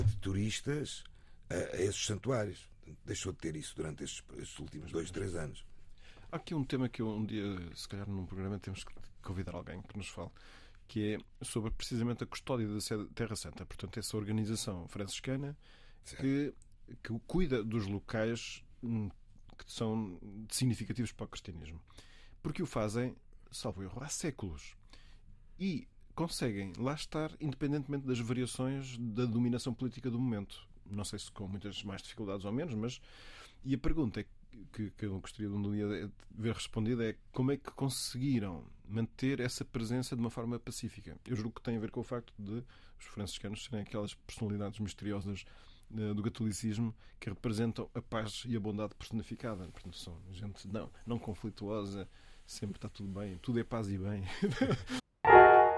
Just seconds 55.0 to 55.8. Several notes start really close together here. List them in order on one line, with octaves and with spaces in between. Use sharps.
A5 A#4 G#4 F#4 D#5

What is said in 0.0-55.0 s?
de turistas a, a, esses santuários. Deixou de ter isso durante estes, estes últimos dois, três anos. Há aqui um tema que eu, um dia, se calhar num programa, temos que convidar alguém que nos fale, que é sobre precisamente a custódia da Terra Santa. Portanto, essa organização franciscana que, que cuida dos locais hum, que são significativos para o cristianismo. Porque o fazem, salvo erro, há séculos. E conseguem lá estar independentemente das variações da dominação política do momento. Não sei se com muitas mais dificuldades ou menos, mas. E a pergunta que, que eu gostaria de um dia ver respondida é como é que conseguiram manter essa presença de uma forma pacífica. Eu julgo que tem a ver com o facto de os franciscanos serem aquelas personalidades misteriosas eh, do catolicismo que representam a paz e a bondade personificada. Portanto, são gente não, não conflituosa, sempre está tudo bem, tudo é paz e bem.